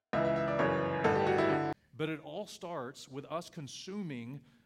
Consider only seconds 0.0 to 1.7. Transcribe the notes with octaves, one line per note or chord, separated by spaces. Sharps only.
C#2 C#3 E3 E5
E5
E5
D5
G1 F#2 C#3 E3 C#5
A1 G2 D3 A4
G4
F#4
E4
D3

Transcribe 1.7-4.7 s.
but it all starts with us consuming